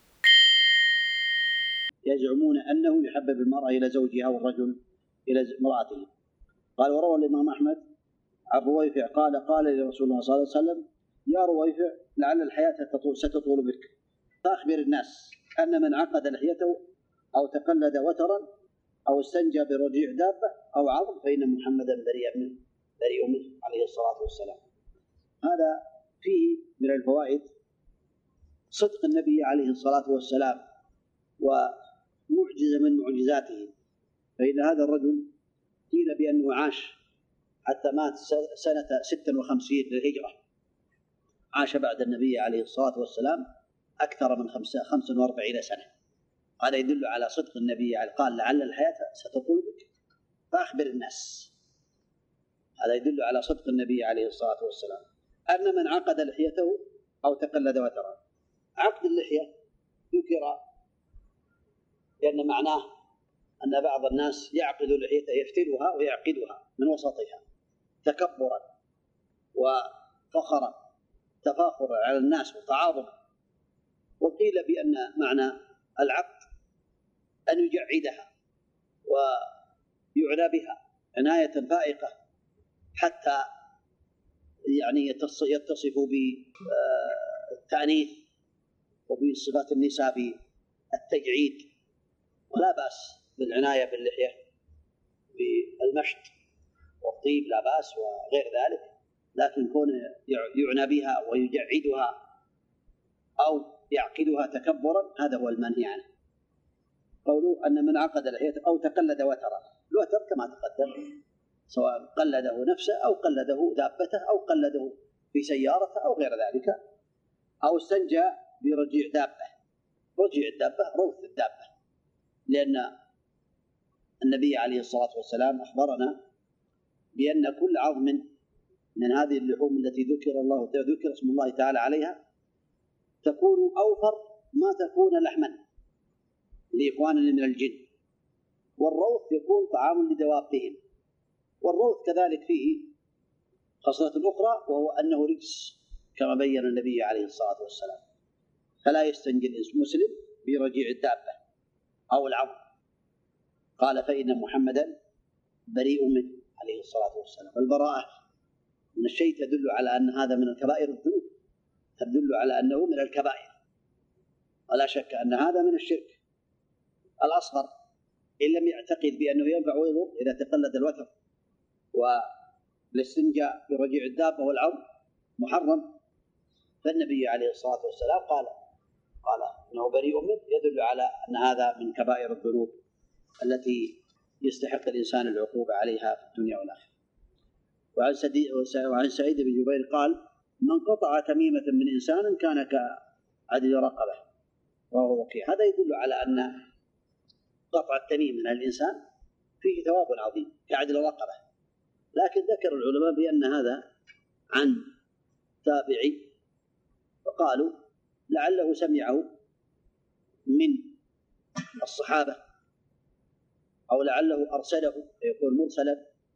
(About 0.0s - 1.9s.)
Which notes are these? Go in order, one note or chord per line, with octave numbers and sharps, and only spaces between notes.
A#6 C7 G7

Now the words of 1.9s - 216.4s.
يزعمون أنه يحبب المرأة إلى زوجها والرجل إلى امرأته. قال وروى الإمام أحمد عن رويفع قال قال لرسول الله صلى الله عليه وسلم يا رويفع لعل الحياة ستطول بك. فأخبر الناس أن من عقد لحيته أو تقلد وترا أو استنجى برجيع دابة أو عظم فإن محمدا بريء منه بريء منه عليه الصلاة والسلام. هذا فيه من الفوائد صدق النبي عليه الصلاة والسلام ومعجزة من معجزاته. فإن هذا الرجل قيل بأنه عاش حتى مات سنة 56 للهجرة. عاش بعد النبي عليه الصلاة والسلام أكثر من 45 سنة. هذا يدل على صدق النبي قال لعل الحياة ستطول بك. فأخبر الناس. هذا يدل على صدق النبي عليه الصلاة والسلام. أن من عقد لحيته أو تقلد وترى. عقد اللحية ذكر لأن معناه أن بعض الناس يعقد لحيته يفتلها ويعقدها من وسطها. تكبرا وفخرا تفاخرا على الناس وتعاظما. وقيل بأن معنى العقد أن يجعدها ويعنى بها عناية فائقة حتى يعني يتصف بالتأنيث وبصفات النساء بالتجعيد. ولا بأس بالعناية باللحية بالمشط. والطيب لا بأس وغير ذلك لكن كون يعنى بها ويجعدها أو يعقدها تكبرا هذا هو المنهي عنه. قوله أن من عقد لحيته أو تقلد وترا الوتر كما تقدم سواء قلده نفسه أو قلده دابته أو قلده في سيارته أو غير ذلك أو استنجى برجيع دابه رجيع الدابة روث الدابة. لأن النبي عليه الصلاة والسلام أخبرنا بأن كل عظم من هذه اللحوم التي ذكر الله ذكر اسم الله تعالى عليها تكون أوفر ما تكون لحما لإخواننا من الجن. والروث يكون طعام لدوابهم والروث كذلك فيه خصلة أخرى وهو أنه رجس كما بين النبي عليه الصلاة والسلام. فلا يستنجي المسلم برجيع الدابة أو العظم. قال فإن محمدا بريء منه. عليه الصلاة والسلام. البراءة من الشيء تدل على أن هذا من الكبائر الذنوب تدل على أنه من الكبائر. ولا شك أن هذا من الشرك. الأصغر إن لم يعتقد بأنه ينفع ويضر إذا تقلد الوتر والاستنجاء برجيع الدابة والعظم محرم. فالنبي عليه الصلاة والسلام قال قال إنه بريء منه يدل على أن هذا من كبائر الذنوب التي يستحق الإنسان العقوبة عليها في الدنيا والآخرة. وعن وعن سعيد بن جبير قال: من قطع تميمة من إنسان كان كعدل رقبة وهو وقيع، هذا يدل على أن قطع التميم من الإنسان فيه ثواب عظيم كعدل رقبة. لكن ذكر العلماء بأن هذا عن تابعي وقالوا لعله سمعه من الصحابة أو لعله أرسله فيكون مرسلا